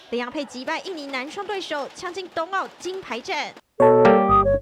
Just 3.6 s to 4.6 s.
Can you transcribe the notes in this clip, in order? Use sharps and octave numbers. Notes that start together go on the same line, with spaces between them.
B2 A4 C#5 A5
G3 A#3 G4
G1 D#6
C#5